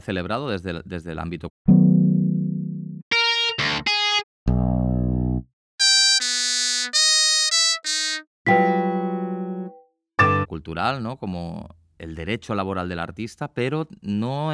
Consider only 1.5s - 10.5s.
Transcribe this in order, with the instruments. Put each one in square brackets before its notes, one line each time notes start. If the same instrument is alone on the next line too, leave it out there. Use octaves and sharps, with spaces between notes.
[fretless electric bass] D#3 F#3 A3 B3
[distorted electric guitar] A#4
D2
G#4
[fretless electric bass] B1
[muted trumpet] G5
B3
D#5
E5
D#4
[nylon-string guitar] F#3 G3 F4 [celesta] B4 G5 B6
[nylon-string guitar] G2 D3 [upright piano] D6 A6 E7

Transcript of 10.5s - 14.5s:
cultural, ¿no? como el derecho laboral del artista, pero no